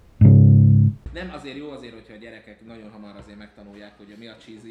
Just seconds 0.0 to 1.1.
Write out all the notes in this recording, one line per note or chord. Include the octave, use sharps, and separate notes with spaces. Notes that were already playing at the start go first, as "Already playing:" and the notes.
G#2 C#3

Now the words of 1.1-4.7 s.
Nem azért jó azért, hogyha a gyerekek nagyon hamar azért megtanulják, hogy mi a cheesy